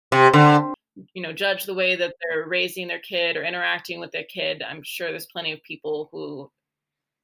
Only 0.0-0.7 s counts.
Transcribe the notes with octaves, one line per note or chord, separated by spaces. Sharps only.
C3
D3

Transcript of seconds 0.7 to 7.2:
you know judge the way that they're raising their kid or interacting with their kid i'm sure there's plenty of people who